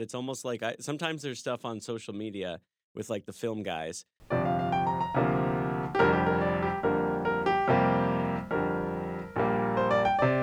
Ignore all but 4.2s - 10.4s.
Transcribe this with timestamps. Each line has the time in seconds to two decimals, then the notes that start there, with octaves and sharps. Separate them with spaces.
4.30 G1 F2 C3 F3 D5
4.45 F5
4.59 F5
4.72 G5
4.87 A#5
5.01 A#5
5.15 D2 C3 F3 A#3
5.95 G4
5.99 F1 F2 D3 G3 A#4
6.13 G4
6.26 A#4
6.41 D5
6.63 G4
6.83 F2 D3 G3 A#3 A#4
7.25 A#4
7.46 G4
7.68 F2 C3 G3 A#3
8.51 F2 D3 G3 A#4
9.36 A#1 A#2 G3 A#3
9.77 C5
9.91 D5
10.05 G5
10.19 C3 D5